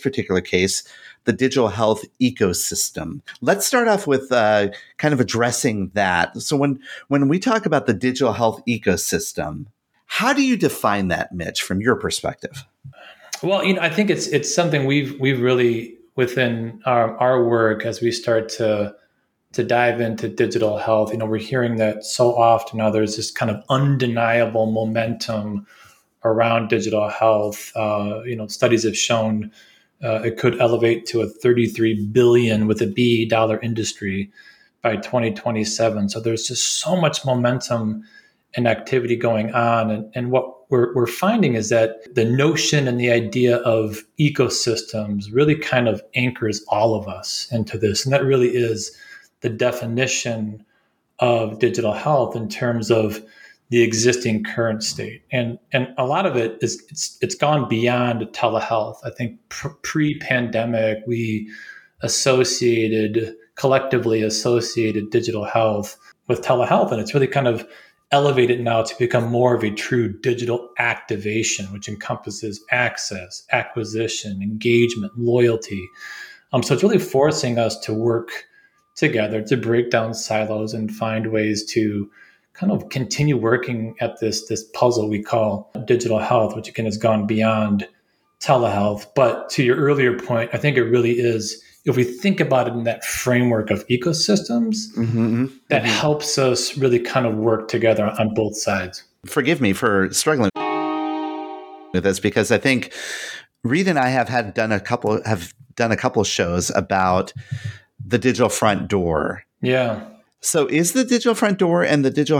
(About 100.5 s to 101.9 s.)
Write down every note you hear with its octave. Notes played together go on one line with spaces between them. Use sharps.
D#4 F#4 G#4 G5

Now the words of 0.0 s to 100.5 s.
particular case, the digital health ecosystem. Let's start off with uh, kind of addressing that. So, when when we talk about the digital health ecosystem, how do you define that, Mitch, from your perspective? Well, you know, I think it's it's something we've we've really within our, our work as we start to to dive into digital health. You know, we're hearing that so often now. There's this kind of undeniable momentum around digital health. Uh, you know, studies have shown uh, it could elevate to a 33 billion with a B dollar industry by 2027. So there's just so much momentum and activity going on. And, and what we're, we're finding is that the notion and the idea of ecosystems really kind of anchors all of us into this. And that really is the definition of digital health in terms of the existing current state. And, and a lot of it is it's, it's gone beyond telehealth. I think pre pandemic, we associated, collectively associated digital health with telehealth. And it's really kind of elevated now to become more of a true digital activation, which encompasses access, acquisition, engagement, loyalty. Um, so it's really forcing us to work together to break down silos and find ways to kind of continue working at this this puzzle we call digital health, which again has gone beyond telehealth. But to your earlier point, I think it really is if we think about it in that framework of ecosystems, mm-hmm, that mm-hmm. helps us really kind of work together on both sides. Forgive me for struggling